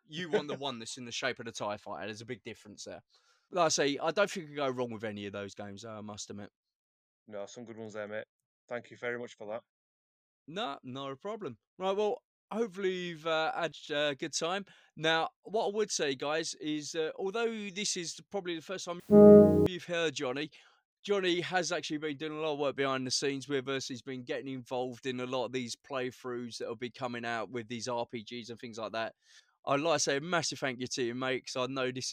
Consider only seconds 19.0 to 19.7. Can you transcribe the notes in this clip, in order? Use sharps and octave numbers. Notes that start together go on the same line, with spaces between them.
F#2 D#3 G#3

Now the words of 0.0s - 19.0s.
you want the one that's in the shape of the Tie Fighter. There's a big difference there. Like I say, I don't think you can go wrong with any of those games. Though, I must admit. No, some good ones there, mate. Thank you very much for that. No, not a problem. Right, well, hopefully you've uh, had a good time. Now, what I would say, guys, is uh, although this is probably the first time